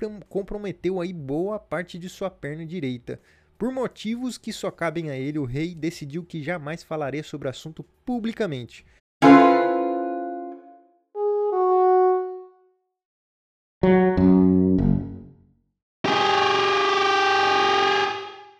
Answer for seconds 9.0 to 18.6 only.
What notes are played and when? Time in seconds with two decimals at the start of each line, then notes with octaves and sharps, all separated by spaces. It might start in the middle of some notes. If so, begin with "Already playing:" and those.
9.22 C#4 E4 F4 A4 B4 C5
11.15 G#4
11.52 F#4
13.83 F#3
14.17 F#2
14.78 F#1
16.06 G4 G#4